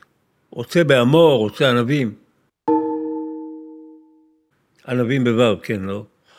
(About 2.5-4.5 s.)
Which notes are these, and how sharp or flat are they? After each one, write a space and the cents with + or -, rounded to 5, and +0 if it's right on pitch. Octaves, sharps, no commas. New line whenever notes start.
D#4 +20 A#4 +5 A5 +0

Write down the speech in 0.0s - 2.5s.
רוצה באמור, רוצה ענבים,